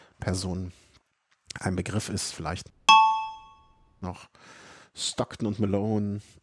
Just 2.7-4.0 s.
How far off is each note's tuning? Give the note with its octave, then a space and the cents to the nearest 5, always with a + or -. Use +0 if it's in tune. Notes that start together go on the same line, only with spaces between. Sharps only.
A5 +0 C#6 +0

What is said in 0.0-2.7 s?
Personen. Ein Begriff ist vielleicht